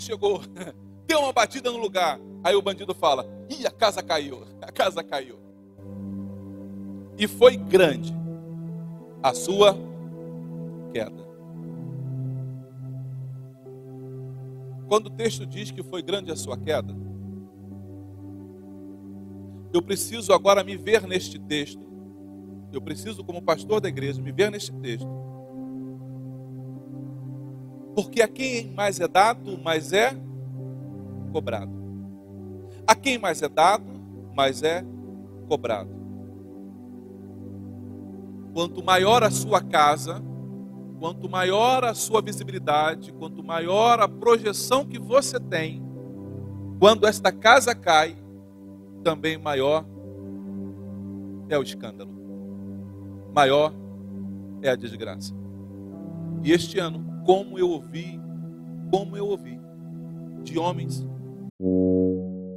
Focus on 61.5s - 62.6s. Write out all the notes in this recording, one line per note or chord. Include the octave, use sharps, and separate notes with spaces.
F#2